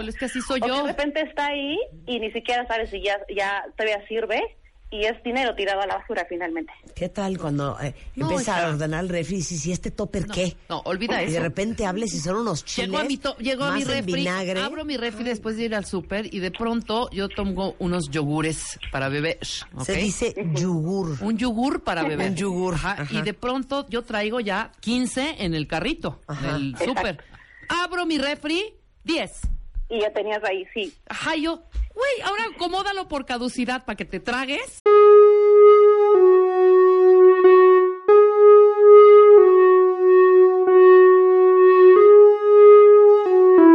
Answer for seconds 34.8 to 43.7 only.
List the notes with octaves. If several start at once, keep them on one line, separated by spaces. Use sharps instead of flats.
G#4
F#4
F#4
G#4
F#4
F#4
G#4
F#4
E4